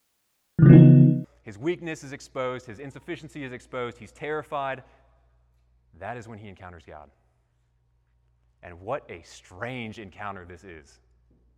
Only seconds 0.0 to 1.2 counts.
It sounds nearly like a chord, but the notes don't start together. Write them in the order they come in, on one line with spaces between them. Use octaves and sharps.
E3 C#3 F3 B3 D#4